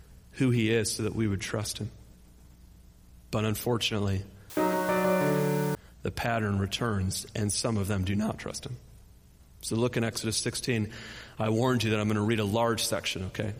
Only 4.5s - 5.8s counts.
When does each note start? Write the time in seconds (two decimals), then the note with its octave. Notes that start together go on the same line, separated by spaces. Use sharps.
4.57 F#3 D#4
4.73 F#3
4.89 F#3 D5
5.04 F#3 D5
5.21 D3